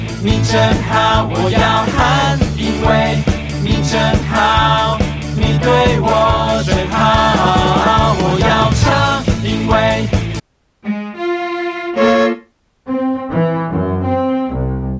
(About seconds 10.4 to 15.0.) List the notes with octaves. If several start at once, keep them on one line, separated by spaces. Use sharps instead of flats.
G#3
F4
A#3 F4 A4 C#5
C4
E3
F#2
C4
C2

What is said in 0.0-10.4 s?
你真好；我要喊，因为你真好。你对我真好，我要唱，因为